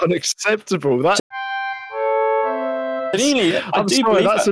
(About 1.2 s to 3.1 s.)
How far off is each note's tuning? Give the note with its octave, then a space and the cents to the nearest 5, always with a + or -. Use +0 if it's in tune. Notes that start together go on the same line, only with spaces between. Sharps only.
G5 +0 C6 +0
A4 +0 C#5 +0
C4 +0 C5 +0 E5 +0